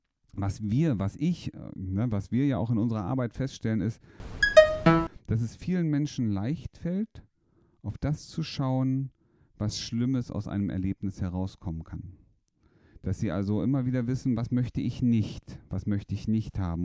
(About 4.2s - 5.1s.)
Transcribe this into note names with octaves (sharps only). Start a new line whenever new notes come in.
G#6
D#5
E3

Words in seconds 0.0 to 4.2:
was wir, was ich, äh, ne, was wir ja auch in unserer Arbeit feststellen, ist,